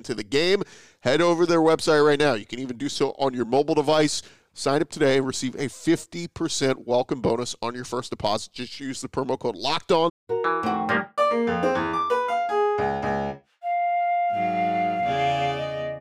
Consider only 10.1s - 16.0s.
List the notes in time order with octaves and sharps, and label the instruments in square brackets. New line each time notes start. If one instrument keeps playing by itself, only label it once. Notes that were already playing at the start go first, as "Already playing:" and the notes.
[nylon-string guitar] F#4 A#4
[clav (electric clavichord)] E3
[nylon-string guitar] F2 D#3 A3 [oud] C4 F#4
[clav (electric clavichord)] F3 A#3 [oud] G3
[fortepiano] D5
A#3
F2
C4
E2
D6
B4
F5
G#4
C#2
C#2
[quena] F5
[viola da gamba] G#2 F#3
E2 C#3 D5
[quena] D#5